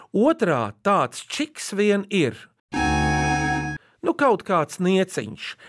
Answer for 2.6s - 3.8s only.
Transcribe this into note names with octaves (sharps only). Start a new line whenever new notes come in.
D2 C4 D#4 F#5 G#5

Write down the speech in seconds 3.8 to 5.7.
Nu, kaut kāds nieciņš.